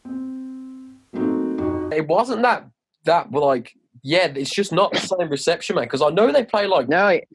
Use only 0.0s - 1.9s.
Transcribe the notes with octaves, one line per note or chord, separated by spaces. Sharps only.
C4
F#3 A3 A#3 C4 D#4 F#4
F2 D#4 F#4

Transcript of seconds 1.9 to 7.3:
It wasn't that that like yeah, it's just not the same reception, man. Because I know they play like No,